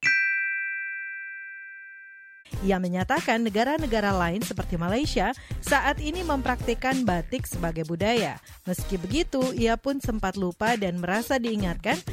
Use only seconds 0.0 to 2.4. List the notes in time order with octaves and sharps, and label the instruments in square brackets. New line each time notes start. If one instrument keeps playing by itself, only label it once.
[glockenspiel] G6 B6 D7 E7